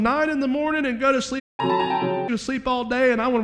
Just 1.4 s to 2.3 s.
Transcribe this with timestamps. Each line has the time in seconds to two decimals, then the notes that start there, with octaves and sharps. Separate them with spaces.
1.59 D3 F#3 G#5 A#5
1.70 A5 B5
1.80 G#5 A#5
1.90 G5 A5
2.01 C#3 F#3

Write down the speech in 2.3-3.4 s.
and sleep all day, and I want